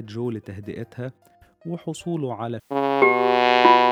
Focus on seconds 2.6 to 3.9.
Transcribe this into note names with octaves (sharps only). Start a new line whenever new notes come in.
C#3
B2 G4
F4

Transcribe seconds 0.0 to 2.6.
جو لتهدئتها وحصوله على